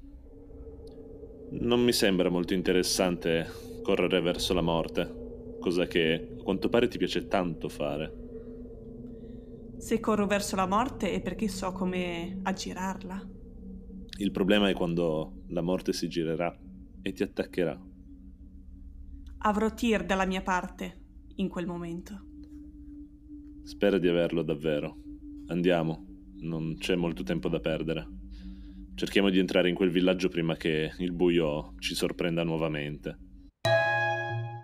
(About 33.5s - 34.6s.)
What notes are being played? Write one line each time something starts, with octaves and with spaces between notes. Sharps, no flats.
A#2 E5 G#5